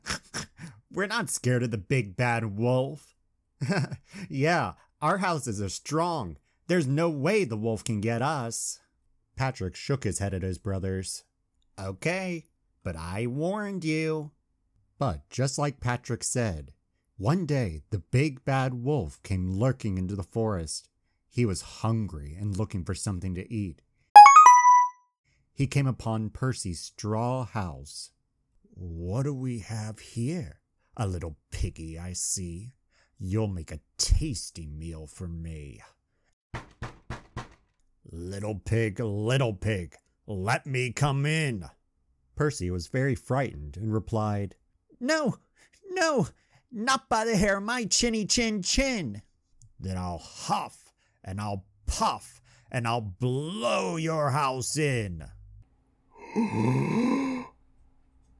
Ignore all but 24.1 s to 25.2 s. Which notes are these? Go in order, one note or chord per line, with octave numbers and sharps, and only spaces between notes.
G#5
C#6
D#6
B5